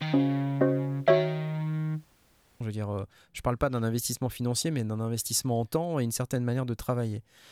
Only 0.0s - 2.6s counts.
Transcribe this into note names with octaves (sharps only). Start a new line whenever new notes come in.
D#3
C#3 C#4 F#4 C5 D#5
C#4 F#4 C5 D#5
D#3 F#4 C#5 E5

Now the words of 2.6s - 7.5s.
Je veux dire, euh, je parle pas d'un investissement financier, mais d'un investissement en temps et une certaine manière de travailler.